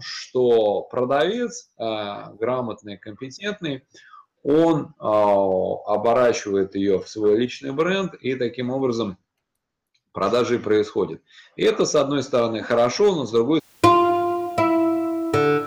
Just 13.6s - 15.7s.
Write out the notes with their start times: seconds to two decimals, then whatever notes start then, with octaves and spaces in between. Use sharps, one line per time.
13.84 F4
14.58 E4
15.34 D3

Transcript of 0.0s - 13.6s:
что продавец грамотный, компетентный, он оборачивает ее в свой личный бренд и таким образом продажи происходят. И это, с одной стороны, хорошо, но с другой